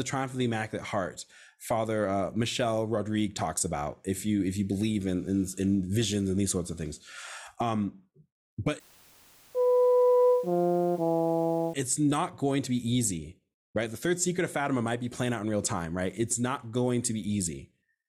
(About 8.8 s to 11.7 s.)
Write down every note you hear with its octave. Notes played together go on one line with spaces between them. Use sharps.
B4
F3
E3